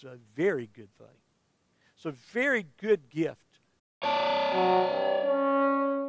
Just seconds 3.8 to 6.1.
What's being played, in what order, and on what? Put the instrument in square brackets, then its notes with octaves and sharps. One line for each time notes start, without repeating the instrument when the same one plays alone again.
[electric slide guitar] C#5 D5 A5
[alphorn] F#3
G2
C#4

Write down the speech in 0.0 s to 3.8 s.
a very good thing. It's a very good gift